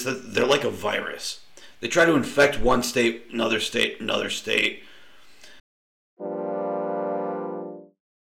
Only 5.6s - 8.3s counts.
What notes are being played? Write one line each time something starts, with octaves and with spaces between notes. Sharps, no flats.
F3 G3 A#3 D4 F4 B4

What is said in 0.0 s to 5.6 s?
that they're like a virus. They try to infect one state, another state, another state